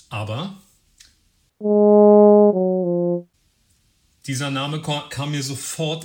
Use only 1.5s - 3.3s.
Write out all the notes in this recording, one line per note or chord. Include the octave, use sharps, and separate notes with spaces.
G#3
F#3
F3